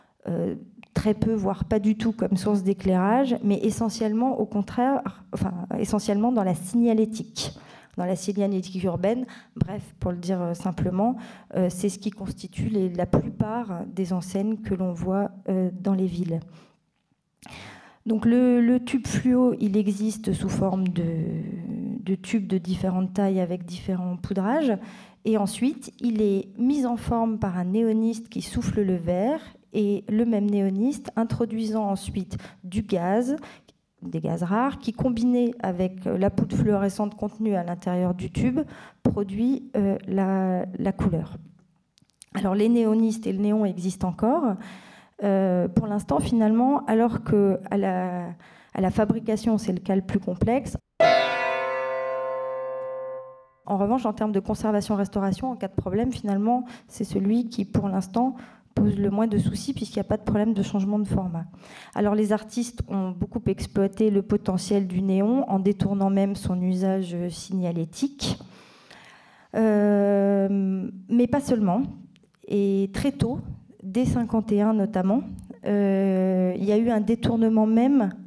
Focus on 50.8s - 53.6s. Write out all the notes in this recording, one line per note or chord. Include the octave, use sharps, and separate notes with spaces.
C3 B3 E5 F5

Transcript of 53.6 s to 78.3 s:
En revanche, en termes de conservation-restauration, en cas de problème, finalement, c'est celui qui, pour l'instant, pose le moins de soucis puisqu'il n'y a pas de problème de changement de format. Alors les artistes ont beaucoup exploité le potentiel du néon en détournant même son usage signalétique, euh, mais pas seulement. Et très tôt, dès 51 notamment, euh, il y a eu un détournement même